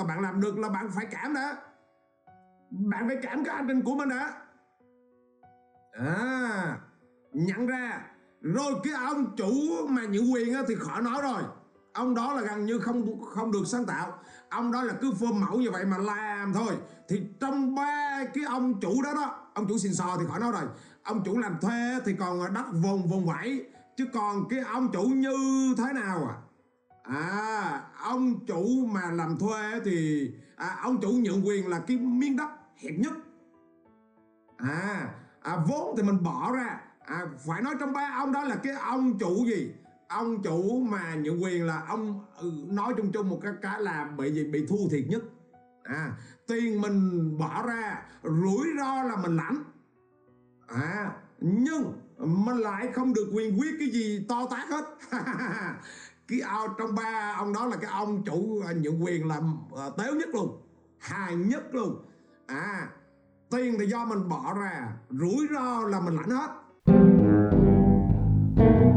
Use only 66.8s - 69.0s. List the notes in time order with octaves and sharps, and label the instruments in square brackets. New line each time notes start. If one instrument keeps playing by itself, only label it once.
[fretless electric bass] F3 G3 B3
G#2
F#1 E2 G2
G#1
B1 G#2 A3 A#3
F#2 B2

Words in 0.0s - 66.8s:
là bạn làm được là bạn phải cảm đã bạn phải cảm cái hành trình của mình đã à nhận ra. Rồi cái ông chủ mà những quyền thì khỏi nói rồi. Ông đó là gần như không không được sáng tạo. Ông đó là cứ phơm mẫu như vậy mà làm thôi. Thì trong ba cái ông chủ đó đó, ông chủ xin sò thì khỏi nói rồi. Ông chủ làm thuê thì còn đất vùng vùng vẫy chứ còn cái ông chủ như thế nào à? À ông chủ mà làm thuê thì à, ông chủ nhận quyền là cái miếng đất hẹp nhất. À, à vốn thì mình bỏ ra. À, phải nói trong ba ông đó là cái ông chủ gì? Ông chủ mà nhận quyền là ông ừ, nói chung chung một cái cái là bị gì? Bị thu thiệt nhất. À tiền mình bỏ ra rủi ro là mình lãnh. À nhưng mình lại không được quyền quyết cái gì to tát hết. cái ao trong ba ông đó là cái ông chủ à, nhượng quyền làm uh, à, tếu nhất luôn hài nhất luôn à tiền thì do mình bỏ ra rủi ro là mình lãnh hết.